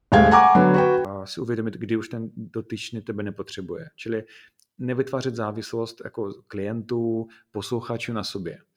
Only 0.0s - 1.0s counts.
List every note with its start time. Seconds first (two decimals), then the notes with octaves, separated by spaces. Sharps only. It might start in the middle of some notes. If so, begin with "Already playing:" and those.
0.12 D#1 G#3 A3 F5 G5 G#6
0.31 F#5 G#5 A#5 C#6 D6
0.55 D3 F#3 B3
0.74 F#4 B4 G5